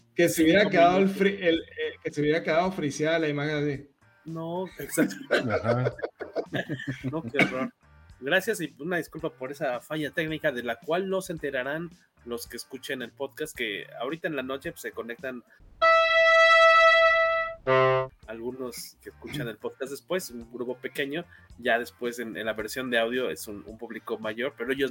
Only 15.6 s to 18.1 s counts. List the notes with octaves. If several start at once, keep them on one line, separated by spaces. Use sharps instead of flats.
E5
C3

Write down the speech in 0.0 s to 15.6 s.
que se hubiera quedado el, fri, el eh, que se hubiera quedado friseada la imagen así. No, exacto. no, qué horror. Gracias y una disculpa por esa falla técnica de la cual no se enterarán los que escuchen el podcast, que ahorita en la noche pues, se conectan